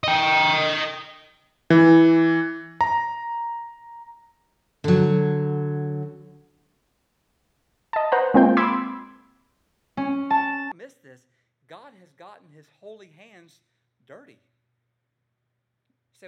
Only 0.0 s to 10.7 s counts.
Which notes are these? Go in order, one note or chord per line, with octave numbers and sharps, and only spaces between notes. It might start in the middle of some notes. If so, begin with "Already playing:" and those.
D#5 G5
E3
A#5
D3 F#3
D#5 A5
B4 C5 F#5 A#5
G#3 A#3 C4 F4 G5
B5 C6 D6 E6 G#6
C#4
A5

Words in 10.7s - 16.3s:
miss this. God has gotten his holy hands dirty. You say,